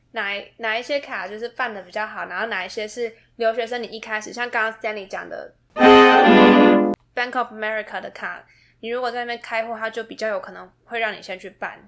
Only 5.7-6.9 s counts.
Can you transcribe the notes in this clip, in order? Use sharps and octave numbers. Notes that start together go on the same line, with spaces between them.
C4 G#4 D#5 F#5 G5 A5
G3 G#3 B3 D4 F4